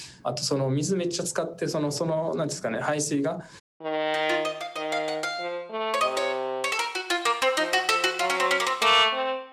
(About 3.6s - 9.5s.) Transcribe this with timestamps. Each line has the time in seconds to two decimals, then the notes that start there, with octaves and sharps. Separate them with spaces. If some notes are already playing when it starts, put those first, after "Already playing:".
3.82 D#3
4.14 D#4
4.29 F4
4.45 D#5
4.61 F5
4.76 D#3 D#5
4.92 F5
5.08 F#5
5.23 F5
5.39 F3
5.70 A3
5.94 C#5
6.01 C3 D#5
6.17 C#5
6.64 C#5
6.72 A4
6.79 A#4
6.95 F#4
7.10 F4
7.25 A#3
7.42 C4
7.57 F3 D#4
7.73 F#4
7.88 F3 A4
8.04 F#4
8.19 F#3 F4
8.30 C#4
8.40 C4
8.51 C#4
8.60 A#3
8.67 C4
8.82 A3 A#3
9.13 C4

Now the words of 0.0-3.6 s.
あとその水めっちゃ使ってそのその何ですかね排水が